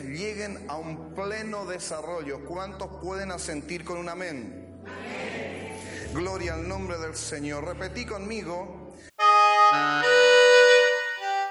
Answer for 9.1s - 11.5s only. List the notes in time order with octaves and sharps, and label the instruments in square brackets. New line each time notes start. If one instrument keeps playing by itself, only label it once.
[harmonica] G#4 D#5
D3
B4 D5 A#5
G4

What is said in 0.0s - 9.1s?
lleguen a un pleno desarrollo. ¿Cuántos pueden asentir con un amén? Gloria al nombre del Señor. Repetí conmigo,